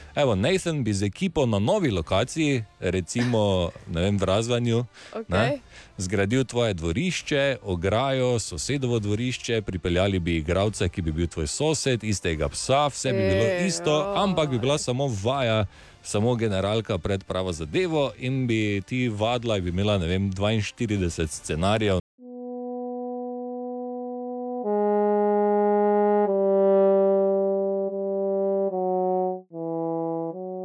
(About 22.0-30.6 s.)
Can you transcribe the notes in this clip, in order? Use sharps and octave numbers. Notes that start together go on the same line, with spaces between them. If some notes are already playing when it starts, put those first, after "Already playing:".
B3
G#3
G3
G3
F#3
E3
F#3